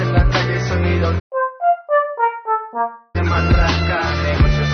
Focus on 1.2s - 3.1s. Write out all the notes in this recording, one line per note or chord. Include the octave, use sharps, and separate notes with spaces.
C5
F5
D5
A#4
A4
A#3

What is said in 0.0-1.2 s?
en la calle y sonidos